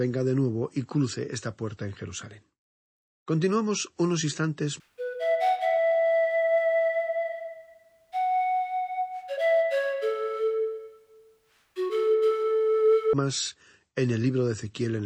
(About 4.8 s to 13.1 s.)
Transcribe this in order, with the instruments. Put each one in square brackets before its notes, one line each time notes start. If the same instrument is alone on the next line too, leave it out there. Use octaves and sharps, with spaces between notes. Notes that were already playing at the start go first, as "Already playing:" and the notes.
[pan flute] B4
E5
F#5
E5
F#5
C#5
E5
C#5
A4
F#4
A4
A4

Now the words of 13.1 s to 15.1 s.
más en el libro de Ezequiel en